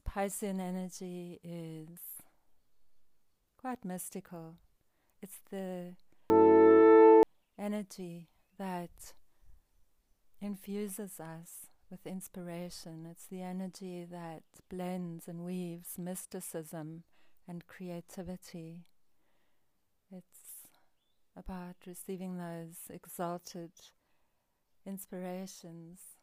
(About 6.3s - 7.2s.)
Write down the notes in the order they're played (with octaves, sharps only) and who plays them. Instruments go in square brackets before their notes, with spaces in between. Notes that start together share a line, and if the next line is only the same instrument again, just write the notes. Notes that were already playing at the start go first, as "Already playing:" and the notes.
Already playing: [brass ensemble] F#2 F#3 A3 E4 A4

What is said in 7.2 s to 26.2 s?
energy that infuses us with inspiration. It's the energy that blends and weaves mysticism and creativity. It's about receiving those exalted inspirations